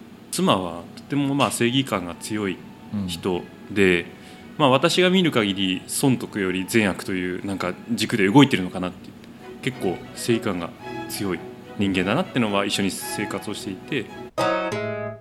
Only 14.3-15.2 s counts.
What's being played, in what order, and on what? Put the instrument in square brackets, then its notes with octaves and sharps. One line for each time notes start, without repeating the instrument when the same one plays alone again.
[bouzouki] F#3 C#4 D#4 [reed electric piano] E4 C5 D#5
[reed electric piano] A2 E5 [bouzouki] G#3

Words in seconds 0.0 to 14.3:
妻はとてもまあ正義感が強いうん。人で、まあ、私が見る限り損得より善悪というなんか軸で動いてるのかなって結構正義感が強い人間だなってのは一緒に生活をしていて、